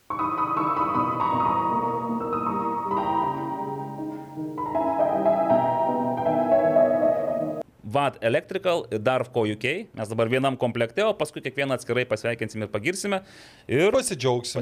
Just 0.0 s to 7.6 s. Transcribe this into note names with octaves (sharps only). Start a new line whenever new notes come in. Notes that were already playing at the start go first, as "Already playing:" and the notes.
C#6
D#4 B5 D#6
B5 D#6
D#3 C#6 E6
B5 D#6
B2 B5 D#6
A#5 C#6
B2
D#6
A#5 C#6
A#3
A#3
E6
D#6
G3 A#5 C#6
G3
B5
G5 A#5
C#3 G5 A#5
G#3
D#4
D#3
B5
A#5
C#4 E5 G#5
D#5 G5
G3
E5 G#5
B2 G5 A#5
B3
G5
D#3 E5 G#5
C#5 E5
D#3
D#5
A#3 D#5
D#5
D#3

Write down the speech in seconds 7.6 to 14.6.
VAD Electrical ir Darfco UK. Mes dabar vienam komplekte, o paskui kiekvieną atskirai pasveikinsim ir pagirsime. Ir Pasidžiaugsime.